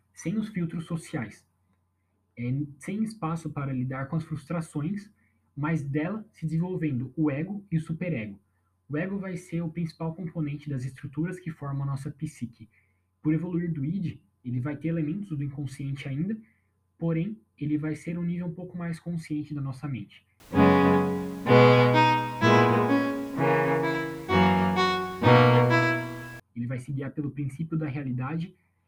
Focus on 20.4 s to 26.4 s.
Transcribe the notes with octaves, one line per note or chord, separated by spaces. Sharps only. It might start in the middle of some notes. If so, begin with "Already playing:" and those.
F#2 C#3 G#3 B3 C#4
B2 G#3 B3
D#4
A#2 G#3 B3 E4
C#4
C#3 E3 A#3
E4
F#2 E3 A#3 F#4
F#4
B2 A#3 D#4
E4